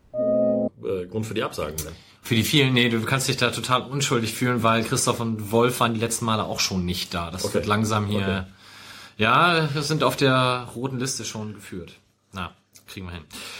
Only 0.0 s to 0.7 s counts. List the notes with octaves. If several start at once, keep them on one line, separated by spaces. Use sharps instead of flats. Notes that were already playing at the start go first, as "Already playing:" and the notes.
B2 A3 C4 D#5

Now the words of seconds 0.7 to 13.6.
äh, Grund für die Absagen bin. Für die vielen, nee, du kannst dich da total unschuldig fühlen, weil Christoph und Wolf waren die letzten Male auch schon nicht da. Das okay. wird langsam hier. Okay. Ja, wir sind auf der roten Liste schon geführt. Na, kriegen wir hin.